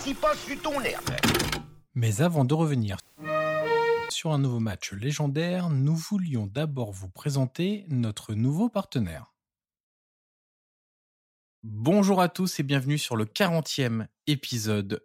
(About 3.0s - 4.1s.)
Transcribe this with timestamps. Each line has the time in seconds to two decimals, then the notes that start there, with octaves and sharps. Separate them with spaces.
3.22 D#3 D#5
3.66 A#4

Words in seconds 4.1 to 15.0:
sur un nouveau match légendaire, nous voulions d'abord vous présenter notre nouveau partenaire. Bonjour à tous et bienvenue sur le 40e épisode